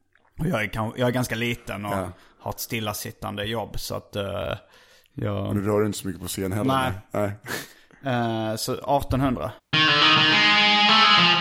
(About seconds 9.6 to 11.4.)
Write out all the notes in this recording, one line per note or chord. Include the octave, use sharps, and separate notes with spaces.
D#3
D3
D#3
D#3
G#3
A3
G#3
F3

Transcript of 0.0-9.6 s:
och Jag är, jag är ganska liten och Ja. Har ett stillasittande jobb så att... Uh, jag, Du rör inte så mycket på scen heller. Nej. Nej. Eh, så 1800.